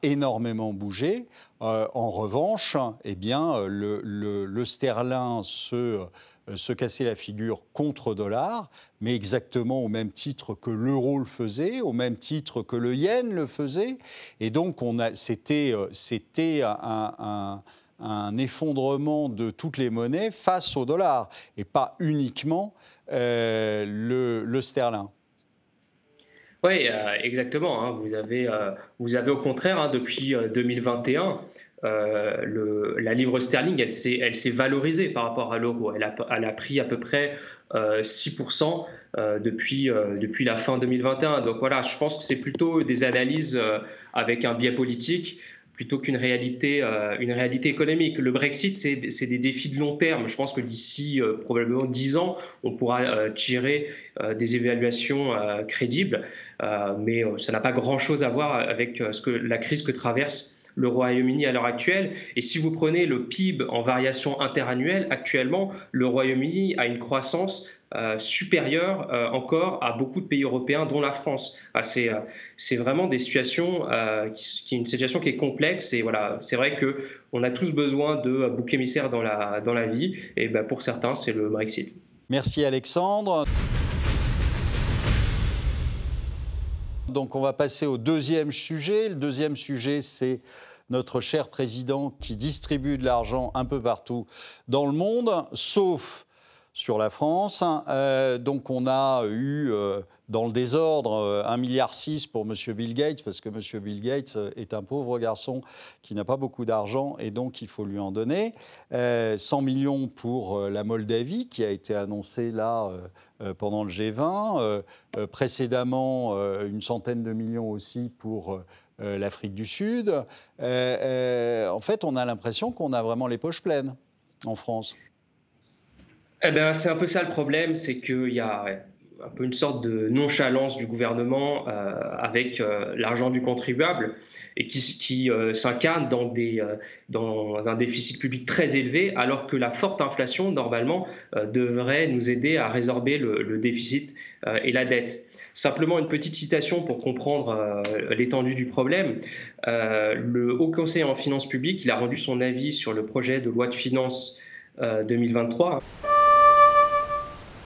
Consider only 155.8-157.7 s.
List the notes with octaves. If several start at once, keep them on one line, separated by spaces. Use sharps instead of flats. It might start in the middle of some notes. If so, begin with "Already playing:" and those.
D5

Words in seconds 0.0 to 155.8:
énormément bougé. en revanche, eh bien, le, le, sterling se se casser la figure contre dollar, mais exactement au même titre que l'euro le faisait, au même titre que le yen le faisait. Et donc, c'était, euh, c'était un, effondrement de toutes les monnaies face au dollar, et pas uniquement euh, le, sterling. Oui, exactement. Hein. Vous, avez, vous avez au contraire, hein, depuis 2021, euh, la livre sterling, elle s'est valorisée par rapport à l'euro. Elle a, pris à peu près 6% euh, euh, depuis, la fin 2021. Donc voilà, je pense que c'est plutôt des analyses avec un biais politique plutôt qu'une réalité, une réalité économique. Le Brexit, c'est des défis de long terme. Je pense que d'ici probablement 10 ans, on pourra tirer des évaluations crédibles, mais ça n'a pas grand-chose à voir avec ce que, la crise que traverse le Royaume-Uni à l'heure actuelle. Et si vous prenez le PIB en variation interannuelle, actuellement, le Royaume-Uni a une croissance euh, supérieure euh, encore à beaucoup de pays européens, dont la France. c'est, euh, c'est vraiment des situations, qui, une situation qui est complexe. Et voilà, c'est vrai que on a tous besoin de bouc émissaire dans la, dans la vie. Et ben, pour certains, c'est le Brexit. Merci Alexandre. Donc on va passer au deuxième sujet. Le deuxième sujet, c'est notre cher président qui distribue de l'argent un peu partout dans le monde, sauf sur la France. Euh, donc on a eu euh, dans le désordre 1,6 euh, milliard pour M. Bill Gates, parce que M. Bill Gates est un pauvre garçon qui n'a pas beaucoup d'argent et donc il faut lui en donner. 100 millions pour la Moldavie qui a été annoncée là pendant le G20. précédemment, une centaine de millions aussi pour l'Afrique du Sud. en fait, on a l'impression qu'on a vraiment les poches pleines en France. Eh ben, c'est un peu ça le problème, c'est qu'il y a un peu une sorte de nonchalance du gouvernement euh, avec euh, l'argent du contribuable et qui, euh, s'incarne dans, un déficit public très élevé, alors que la forte inflation, normalement, devrait nous aider à résorber le, déficit et la dette. Simplement une petite citation pour comprendre l'étendue du problème. le Haut Conseil en finances publiques, il a rendu son avis sur le projet de loi de finances 2023,